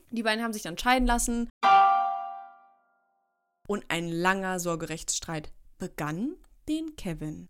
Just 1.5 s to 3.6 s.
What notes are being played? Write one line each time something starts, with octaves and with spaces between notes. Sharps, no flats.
F5 G5 B5 D6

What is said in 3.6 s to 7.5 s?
und ein langer Sorgerechtsstreit begann den Kevin